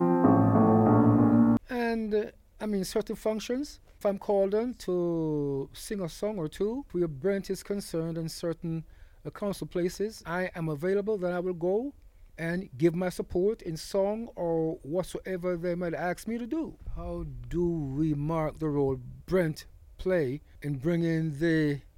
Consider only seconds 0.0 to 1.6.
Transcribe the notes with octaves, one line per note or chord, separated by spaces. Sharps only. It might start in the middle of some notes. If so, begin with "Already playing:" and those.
Already playing: F3 C4
A1
A2
A#1
A#2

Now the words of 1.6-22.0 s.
And uh, I mean, certain functions. If I'm called on to sing a song or two, where Brent is concerned, in certain uh, council places, I am available. Then I will go and give my support in song or whatsoever they might ask me to do. How do we mark the role Brent play in bringing the